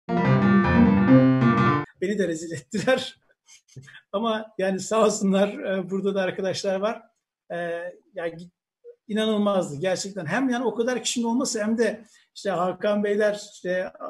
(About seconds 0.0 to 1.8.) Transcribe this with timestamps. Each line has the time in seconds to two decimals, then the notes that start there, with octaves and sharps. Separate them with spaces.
0.09 F3 A#3
0.17 G3
0.25 C3
0.33 G2
0.42 A#2 G3
0.64 F2
0.74 G2 A#3
0.85 G2
0.97 A#2
1.08 C3 C4
1.41 A#2 A#3
1.49 G2
1.57 A#2
1.66 D3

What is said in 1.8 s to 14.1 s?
Beni de rezil ettiler. Ama yani sağ olsunlar e, burada da arkadaşlar var. E, yani inanılmazdı gerçekten. Hem yani o kadar kişinin olması hem de işte Hakan Beyler, işte